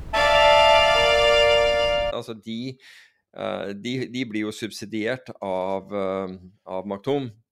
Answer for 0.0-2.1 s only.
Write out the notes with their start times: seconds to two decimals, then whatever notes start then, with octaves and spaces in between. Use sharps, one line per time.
0.13 D5 E5 F5 A5
0.95 A#4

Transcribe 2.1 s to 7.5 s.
Altså, de, de, de blir jo subsidiert av, av Maktum,